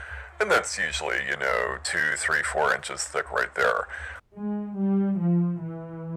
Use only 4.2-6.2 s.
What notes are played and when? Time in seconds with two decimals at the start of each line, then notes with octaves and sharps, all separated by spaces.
4.34 G#3
4.77 G3
5.19 F3
5.61 E3